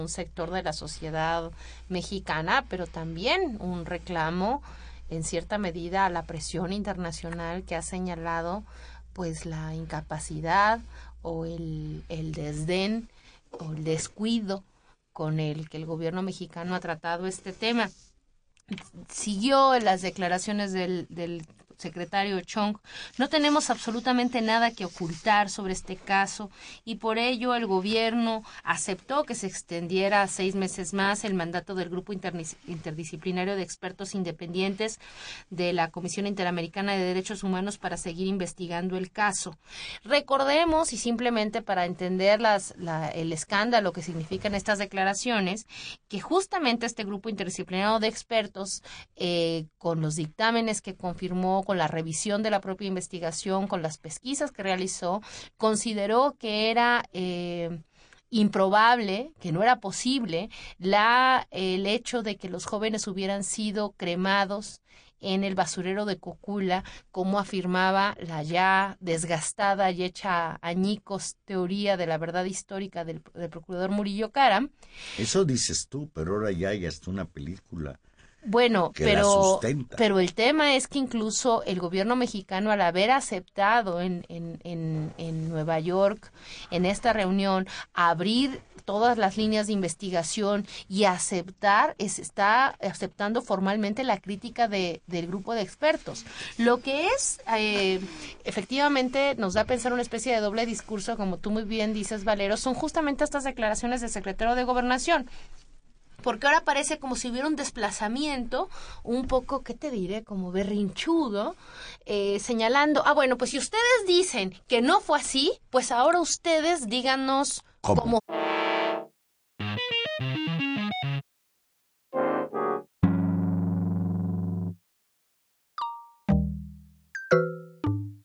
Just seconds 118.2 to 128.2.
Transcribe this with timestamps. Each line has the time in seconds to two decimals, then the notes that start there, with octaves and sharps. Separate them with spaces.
118.30 D#3 F#3 G3 A3 E4
119.60 G#2
119.77 B4
119.91 A#4
120.06 D#5
120.20 C3
120.35 D#4
120.47 E3
120.59 C#4
120.76 G#3
120.91 F#5
121.03 C#3
122.14 D#2 G#2 C4 D4 F4 C5
122.53 D2 F#3 A#3 G4 G#4
123.03 G2 F3 G3 C#4
125.78 A#5 D6
126.29 D2 D#3 G3
127.15 G6
127.31 E3 F#4 B4 C5 E6 F6
127.84 G#2 D4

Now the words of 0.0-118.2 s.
un sector de la sociedad mexicana, pero también un reclamo en cierta medida a la presión internacional que ha señalado pues la incapacidad o el, el desdén o el descuido con el que el gobierno mexicano ha tratado este tema siguió las declaraciones del, del secretario Chong, no tenemos absolutamente nada que ocultar sobre este caso y por ello el gobierno aceptó que se extendiera seis meses más el mandato del Grupo Interdisciplinario de Expertos Independientes de la Comisión Interamericana de Derechos Humanos para seguir investigando el caso. Recordemos, y simplemente para entender el escándalo que significan estas declaraciones, que justamente este Grupo Interdisciplinario de Expertos, eh, con los dictámenes que confirmó con la revisión de la propia investigación, con las pesquisas que realizó, consideró que era eh, improbable, que no era posible, la, el hecho de que los jóvenes hubieran sido cremados en el basurero de Cocula, como afirmaba la ya desgastada y hecha añicos teoría de la verdad histórica del, del procurador Murillo Caram. Eso dices tú, pero ahora ya hay hasta una película bueno, pero, pero el tema es que incluso el gobierno mexicano, al haber aceptado en, en, en, en Nueva York, en esta reunión, abrir todas las líneas de investigación y aceptar, está aceptando formalmente la crítica de, del grupo de expertos. Lo que es, eh, efectivamente, nos da a pensar una especie de doble discurso, como tú muy bien dices, Valero, son justamente estas declaraciones del secretario de Gobernación porque ahora parece como si hubiera un desplazamiento un poco, ¿qué te diré? Como berrinchudo, eh, señalando, ah, bueno, pues si ustedes dicen que no fue así, pues ahora ustedes díganos ¿Cómo?